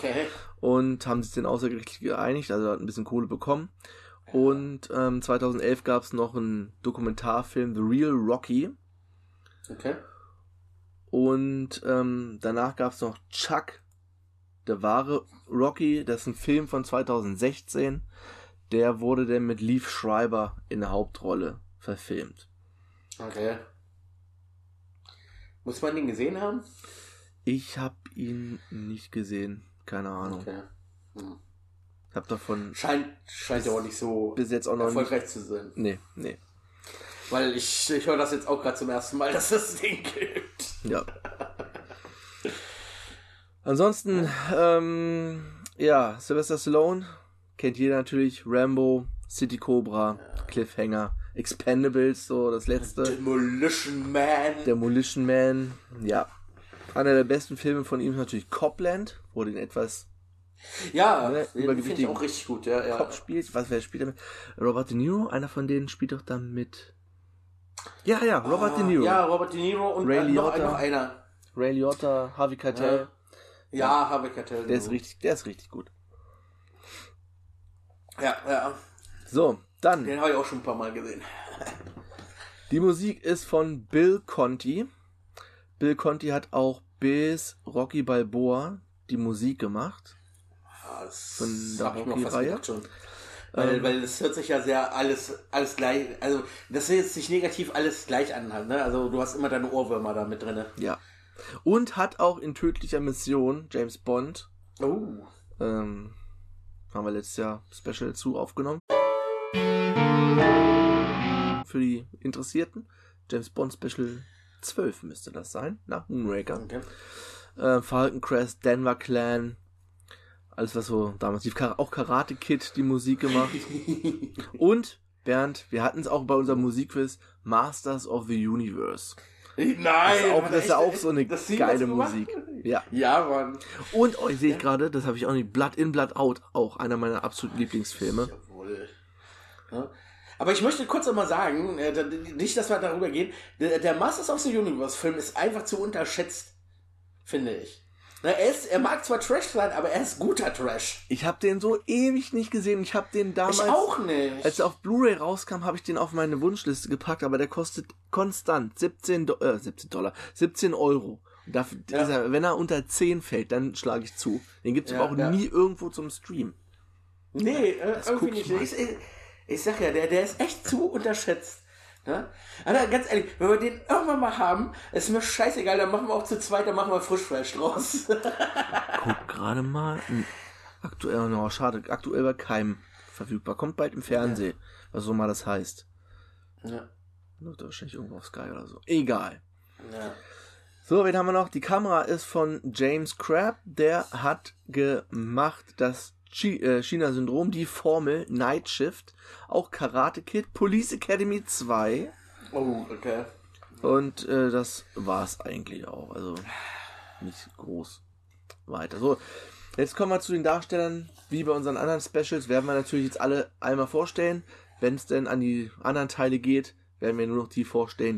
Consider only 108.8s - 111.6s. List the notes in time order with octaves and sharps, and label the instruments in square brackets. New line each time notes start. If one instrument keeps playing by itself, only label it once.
[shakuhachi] A4 [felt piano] C#5 D5 B5
[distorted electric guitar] F#3 [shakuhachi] A4
[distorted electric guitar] D3 [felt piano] A#3
[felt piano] D2 D#5 A6 [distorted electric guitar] C3 F#3 [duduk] E4
[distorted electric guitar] B2 F#3 [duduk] C4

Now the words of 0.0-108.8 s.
Okay. Und haben sich dann außergerichtlich geeinigt, also hat ein bisschen Kohle bekommen. Und ähm, 2011 gab es noch einen Dokumentarfilm, The Real Rocky. Okay. Und ähm, danach gab es noch Chuck, der wahre Rocky. Das ist ein Film von 2016. Der wurde dann mit Leaf Schreiber in der Hauptrolle verfilmt. Okay. Muss man den gesehen haben? Ich habe ihn nicht gesehen. Keine Ahnung. Okay. Hm. Ich hab davon. Scheint, scheint ja auch nicht so bis jetzt auch noch erfolgreich nicht, zu sein. Nee, nee. Weil ich, ich höre das jetzt auch gerade zum ersten Mal, dass es den gibt. Ja. Ansonsten, ähm, ja, Sylvester Stallone kennt jeder natürlich. Rambo, City Cobra, ja. Cliffhanger, Expendables, so das letzte. Demolition Man. Demolition Man, ja. Einer der besten Filme von ihm ist natürlich Copland, wo den etwas ja, ne, finde ich auch richtig gut. Ja, ja. Kopf spielt. Was, wer spielt damit? Robert De Niro, einer von denen spielt doch dann mit. Ja, ja, Robert ah, De Niro. Ja, Robert De Niro und Ray äh, noch, noch, einer. Ray Liotta, Harvey Keitel. Ja, ja Harvey Keitel. Der ist richtig, der ist richtig gut. Ja, ja. So, dann. Den habe ich auch schon ein paar Mal gesehen. Die Musik ist von Bill Conti. Bill Conti hat auch bis Rocky Balboa die Musik gemacht. Ja, das von der Rocky-Reihe. Weil, ähm, weil das hört sich ja sehr alles, alles gleich, also das ist jetzt nicht negativ alles gleich an, ne? Also du hast immer deine Ohrwürmer da mit drinne. Ja. Und hat auch in tödlicher Mission James Bond. Oh. Ähm, haben wir letztes Jahr Special zu aufgenommen